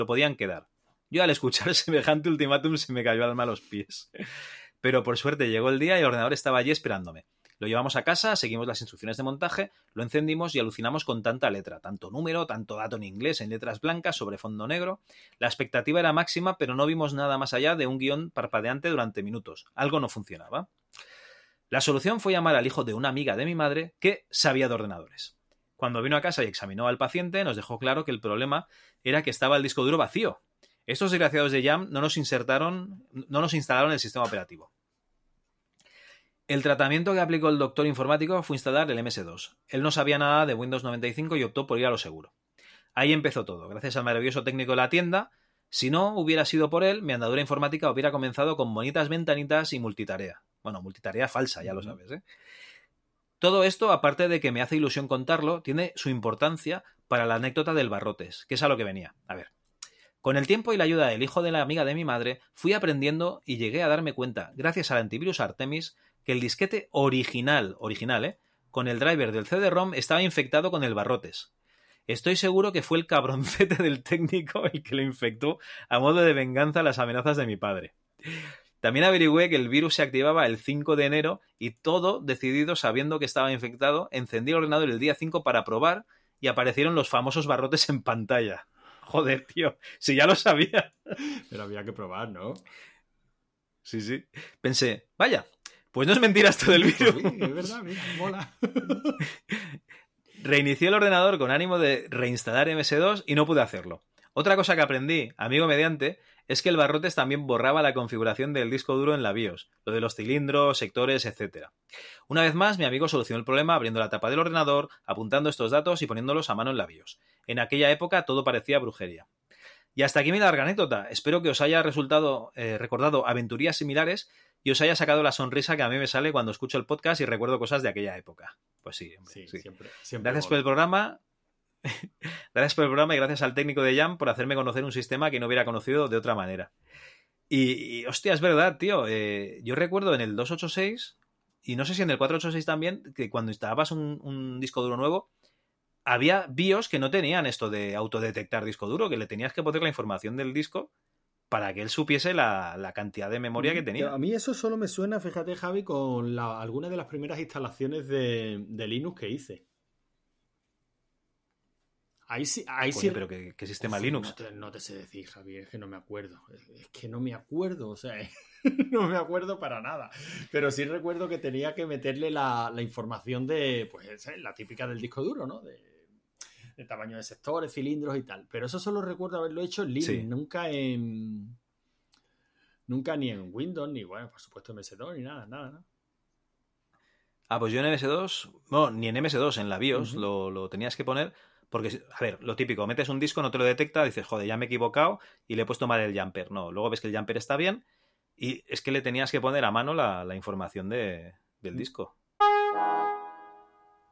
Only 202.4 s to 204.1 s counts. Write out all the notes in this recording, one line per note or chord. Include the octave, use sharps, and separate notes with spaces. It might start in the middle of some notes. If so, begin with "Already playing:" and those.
Already playing: G#4
G#2 E3 B3 G#4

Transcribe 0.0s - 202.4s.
lo podían quedar. Yo al escuchar semejante ultimátum se me cayó alma a los pies. Pero por suerte llegó el día y el ordenador estaba allí esperándome. Lo llevamos a casa, seguimos las instrucciones de montaje, lo encendimos y alucinamos con tanta letra, tanto número, tanto dato en inglés en letras blancas sobre fondo negro. La expectativa era máxima, pero no vimos nada más allá de un guion parpadeante durante minutos. Algo no funcionaba. La solución fue llamar al hijo de una amiga de mi madre que sabía de ordenadores. Cuando vino a casa y examinó al paciente, nos dejó claro que el problema era que estaba el disco duro vacío. Estos desgraciados de Jam no nos insertaron, no nos instalaron el sistema operativo. El tratamiento que aplicó el doctor informático fue instalar el MS2. Él no sabía nada de Windows 95 y optó por ir a lo seguro. Ahí empezó todo, gracias al maravilloso técnico de la tienda. Si no hubiera sido por él, mi andadura informática hubiera comenzado con bonitas ventanitas y multitarea. Bueno, multitarea falsa, ya lo sabes, ¿eh? Todo esto, aparte de que me hace ilusión contarlo, tiene su importancia para la anécdota del barrotes, que es a lo que venía. A ver. Con el tiempo y la ayuda del hijo de la amiga de mi madre, fui aprendiendo y llegué a darme cuenta, gracias al antivirus Artemis, que el disquete original, original, ¿eh? con el driver del CD-ROM estaba infectado con el barrotes. Estoy seguro que fue el cabroncete del técnico el que lo infectó a modo de venganza a las amenazas de mi padre. También averigüé que el virus se activaba el 5 de enero y todo decidido sabiendo que estaba infectado, encendí el ordenador el día 5 para probar y aparecieron los famosos barrotes en pantalla. Joder, tío, si ya lo sabía. Pero había que probar, ¿no? Sí, sí. Pensé, vaya, pues no es mentira esto del virus. Sí, es verdad, mira, mola. Reinicié el ordenador con ánimo de reinstalar MS2 y no pude hacerlo. Otra cosa que aprendí, amigo mediante, es que el barrotes también borraba la configuración del disco duro en la BIOS, lo de los cilindros, sectores, etc. Una vez más, mi amigo solucionó el problema abriendo la tapa del ordenador, apuntando estos datos y poniéndolos a mano en la BIOS. En aquella época todo parecía brujería. Y hasta aquí mi larga anécdota. Espero que os haya resultado eh, recordado aventurías similares y os haya sacado la sonrisa que a mí me sale cuando escucho el podcast y recuerdo cosas de aquella época. Pues sí, hombre, Sí, sí. siempre- siempre Gracias por el programa. gracias por el programa y gracias al técnico de Jam por hacerme conocer un sistema que no hubiera conocido de otra manera. Y, y, hostia, es verdad, tío. eh, yo recuerdo en el 286 y no sé si en el 486 también, que cuando instalabas un, un disco duro nuevo, había BIOS que no tenían esto de autodetectar disco duro, que le tenías que poner la información del disco para que él supiese la, la cantidad de memoria que tenía. A mí eso solo me suena, fíjate, Javi, con algunas de las primeras instalaciones de, de Linux que hice. Ahí sí, ahí Coño, sí. pero ¿qué- qué sistema Linux? No te, no te sé decir, Javi, es que no me acuerdo. Es que no me acuerdo, o sea, no me acuerdo para nada. Pero sí recuerdo que tenía que meterle la, la información de, pues, la típica del disco duro, ¿no? De, de tamaño de sectores, cilindros y tal. Pero eso solo recuerdo haberlo hecho en Linux, Sí. nunca en. Nunca ni en Windows, ni bueno, por supuesto en MS2, ni nada, nada, nada. Ah, pues yo en MS2, no, ni en MS2, en la BIOS lo tenías que poner, porque, a ver, lo típico, metes un disco, no te lo detecta, dices, joder, ya me he equivocado y le he puesto mal el jumper. No, luego ves que el jumper está bien y es que le tenías que poner a mano la, la información de- del disco.